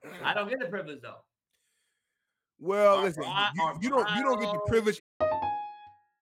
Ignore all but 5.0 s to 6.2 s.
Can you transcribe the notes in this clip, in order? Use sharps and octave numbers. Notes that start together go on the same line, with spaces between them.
D#5
A5
G#5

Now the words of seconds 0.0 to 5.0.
I don't get the privilege though. Well, or listen, I, you, you don't you don't get the privilege